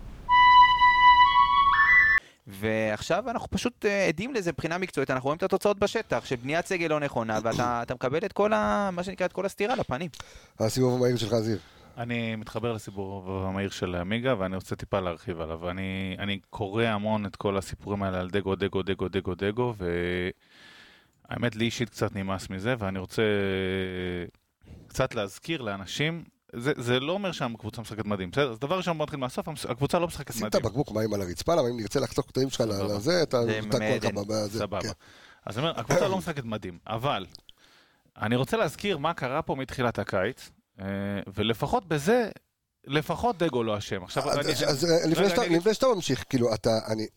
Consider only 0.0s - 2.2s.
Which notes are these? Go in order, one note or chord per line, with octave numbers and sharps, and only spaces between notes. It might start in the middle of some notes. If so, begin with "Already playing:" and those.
B5
B5
C#6
A6
B6
A6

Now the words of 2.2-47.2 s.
ועכשיו אנחנו פשוט אה, עדים לזה מבחינה מקצועית, אנחנו רואים את התוצאות בשטח, שבניית סגל לא נכונה, ואתה אתה מקבל את כל ה... מה שנקרא, את כל הסתירה לפנים. הסיבוב המהיר שלך, זיו. אני מתחבר לסיפור המהיר של עמיגה ואני רוצה טיפה להרחיב עליו. אני, אני קורא המון את כל הסיפורים האלה על דגו, דגו, דגו, דגו, דגו, והאמת לי אישית קצת נמאס מזה, ואני רוצה קצת להזכיר לאנשים, זה, זה לא אומר שהקבוצה משחקת מדהים, בסדר? אז דבר ראשון בוא נתחיל מהסוף, הקבוצה לא משחקת שים את מדהים. הבקבוק מים על הרצפה, למה אם נרצה לחתוך את התאים שלך. לזה, אתה זה תקוע לך. בזה. סבבה. כן. אז אני אומר, הקבוצה לא משחקת מדהים, אבל אני רוצה להזכיר מה קרה פה מתחילת הקיץ, ולפחות בזה, לפחות דגו לא אשם. עכשיו, אז- אני- אז אה, לפני רגע, שאתה- אני לפני שאתה ממשיך, כאילו, אתה, אני